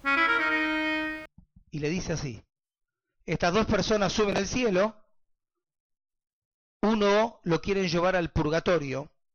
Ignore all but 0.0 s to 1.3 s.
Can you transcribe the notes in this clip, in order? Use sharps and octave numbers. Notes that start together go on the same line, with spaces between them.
C#4
E4
A#4
D#4
D#4